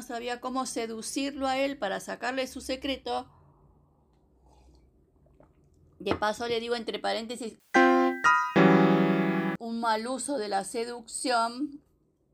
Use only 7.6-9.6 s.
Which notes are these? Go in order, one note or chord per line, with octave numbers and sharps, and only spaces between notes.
C4 F4 G5 G6 B6
B5 D#6 F6 A#6
E3 F#3 G3 C#4